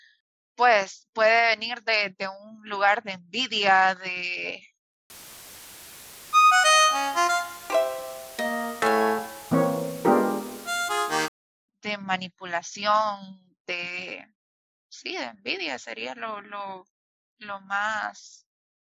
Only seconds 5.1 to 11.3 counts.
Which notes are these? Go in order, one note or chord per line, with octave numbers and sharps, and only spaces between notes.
D#6
F#5
D#5
C#4
F4
F5
G4 C5 E5
A#3 D#5
A2 A3 G#4 C#5 F5 G#5
E3 A#3 C4 C#5
G#3 B3 D4 F4 G4 A#4
F5
F4 G#4
D#3 A#3 G4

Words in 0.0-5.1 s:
pues puede venir de, un lugar de envidia, de,